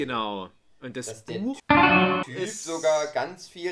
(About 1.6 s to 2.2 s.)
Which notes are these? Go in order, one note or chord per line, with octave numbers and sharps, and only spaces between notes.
D4
F4
F#4
F#3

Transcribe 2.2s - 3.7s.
der Typ ist sogar ganz viel